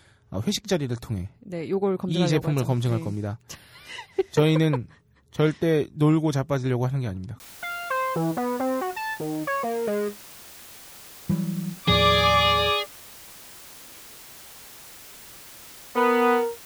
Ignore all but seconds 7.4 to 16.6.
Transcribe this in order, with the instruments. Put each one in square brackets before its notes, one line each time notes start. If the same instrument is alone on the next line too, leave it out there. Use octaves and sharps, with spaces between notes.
[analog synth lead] F5
C5
E3
B3
C4
F#4
A5
D#3
C#5
A#3
G#3
[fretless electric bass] E3 F#3 G3
[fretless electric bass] D#2 A2 F3 [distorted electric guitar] G#4 [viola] D5 D6
[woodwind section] B3 [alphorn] A#4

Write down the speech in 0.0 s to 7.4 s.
어, 회식 자리를 통해 네, 요걸 이 제품을 하죠. 검증할 네. 겁니다. 저희는 절대 놀고 자빠지려고 하는 게 아닙니다.